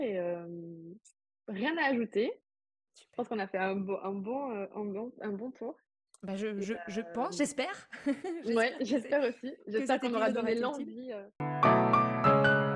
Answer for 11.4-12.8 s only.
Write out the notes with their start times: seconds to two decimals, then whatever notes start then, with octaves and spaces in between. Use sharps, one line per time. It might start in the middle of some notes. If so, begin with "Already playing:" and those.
Already playing: D3 B3 E4
11.63 B2 F#3 A3 E4 D6
11.93 D6
12.24 C#3 G#3 C#4 E6
12.44 F#6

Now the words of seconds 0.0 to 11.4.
Et rien à ajouter. Je pense qu'on a fait un bon un bon un bon, un bon tour. Bah, je, je, je pense, j'espère. Ouais, j'espère aussi. J'espère qu'on aura donné l'envie,